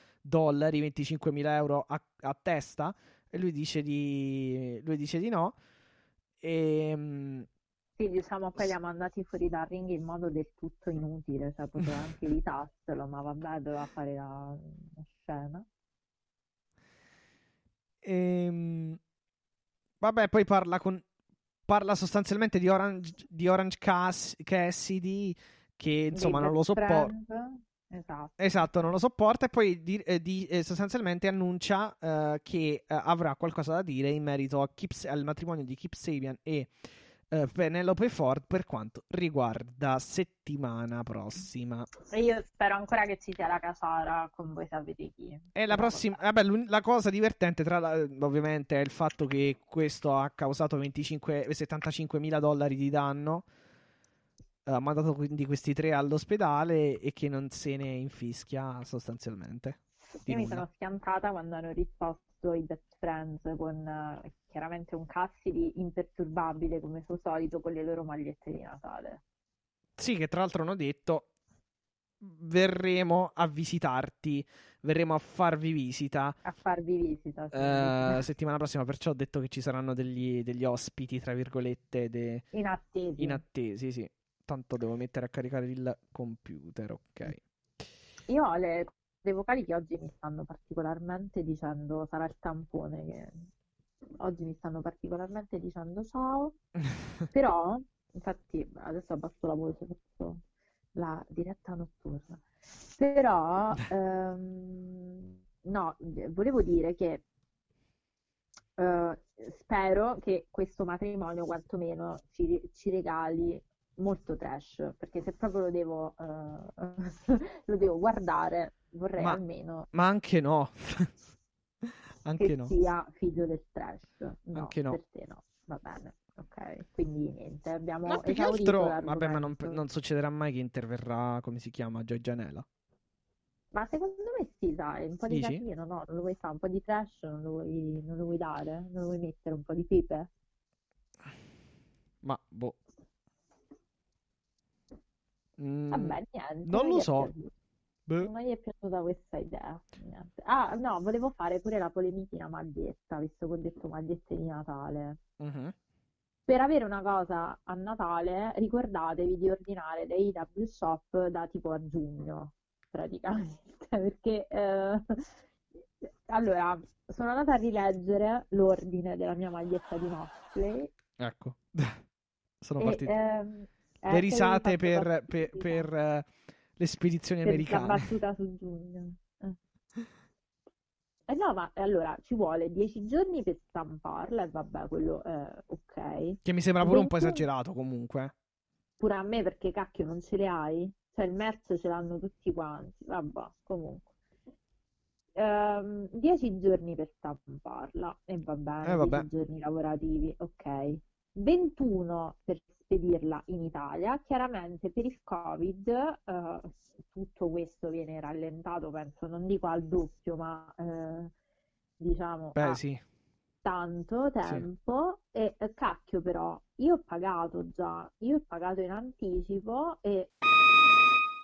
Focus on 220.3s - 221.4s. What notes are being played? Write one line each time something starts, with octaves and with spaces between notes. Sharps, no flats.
D#6